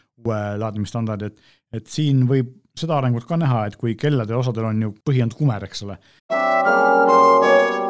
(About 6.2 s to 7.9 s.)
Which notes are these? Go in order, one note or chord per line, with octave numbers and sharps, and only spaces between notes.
F#3 C4 D4 E5
C#3 G3 A#3 F6
F#2 F#3 C6
B2 G3 G4 C#5